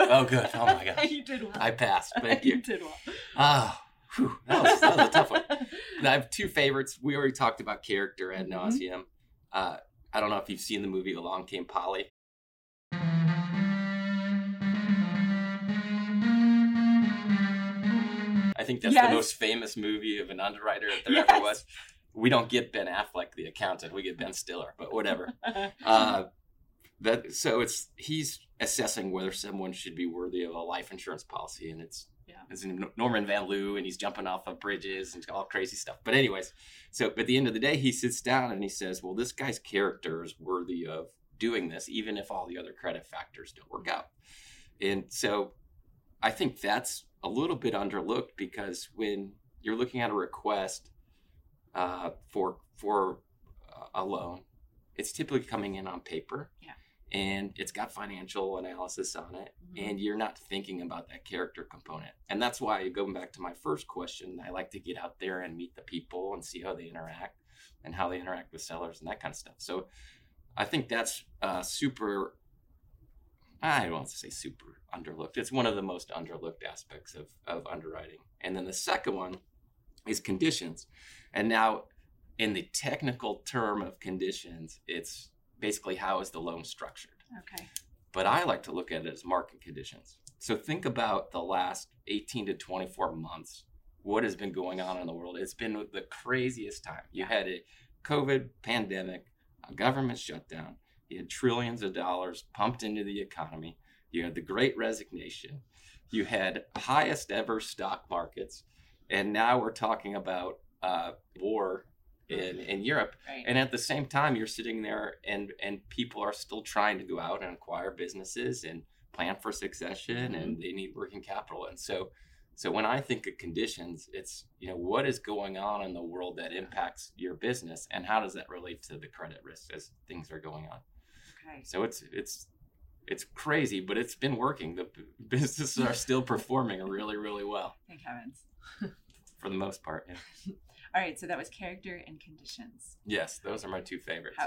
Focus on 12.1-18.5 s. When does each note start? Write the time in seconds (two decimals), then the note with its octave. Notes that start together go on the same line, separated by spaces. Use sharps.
12.92 F3
13.01 E3
13.27 F3
13.54 G3
14.61 G3
14.74 G#3
14.88 G3
15.01 F3
15.15 G3
15.68 G#3
16.22 A#3
16.75 A#3
17.02 G#3
17.29 G3
17.83 G#3
17.90 A#3
17.97 G#3
18.35 G3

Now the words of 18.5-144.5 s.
I think that's Yes. the most famous movie of an underwriter that there Yes. ever was. We don't get Ben Affleck, the accountant. We get Ben Stiller, but whatever. Uh, that so it's he's assessing whether someone should be worthy of a life insurance policy, and it's Yeah. it's Norman Van Loo, and he's jumping off of bridges and all crazy stuff. But anyways, so at the end of the day, he sits down and he says, "Well, this guy's character is worthy of doing this, even if all the other credit factors don't work out." And so, I think that's a little bit underlooked because when you're looking at a request uh, for for uh, a loan, it's typically coming in on paper. Yeah. And it's got financial analysis on it, Mhm. and you're not thinking about that character component. And that's why, going back to my first question, I like to get out there and meet the people and see how they interact and how they interact with sellers and that kind of stuff. So I think that's uh, super, I don't want to say super underlooked. It's one of the most underlooked aspects of, of underwriting. And then the second one is conditions. And now, in the technical term of conditions, it's basically how is the loan structured. okay. But I like to look at it as market conditions. So think about the last 18 to 24 months. What has been going on in the world? It's been the craziest time. You had a COVID pandemic, a government shutdown. You had trillions of dollars pumped into the economy. You had the great resignation. You had highest ever stock markets. And now we're talking about uh, war in, in Europe. Right. And at the same time, you're sitting there and, and people are still trying to go out and acquire businesses and plan for succession and they need working capital. And so, so when I think of conditions, it's, you know, what is going on in the world that impacts your business and how does that relate to the credit risk as things are going on? okay. So it's, it's, it's crazy, but it's been working. The businesses are still performing really, really well Thank heavens. for the most part. Yeah. All right. So that was character and conditions. Yes, those are my two favorites.